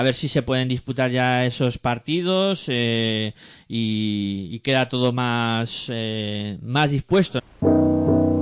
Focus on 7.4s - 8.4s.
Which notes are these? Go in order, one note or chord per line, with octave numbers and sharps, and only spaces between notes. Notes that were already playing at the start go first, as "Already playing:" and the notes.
F#2 D#3 B3 D#4
F#2 D#3 B3 D#4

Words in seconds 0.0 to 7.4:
ver si se pueden disputar ya esos partidos eh, y, queda todo más eh, más dispuesto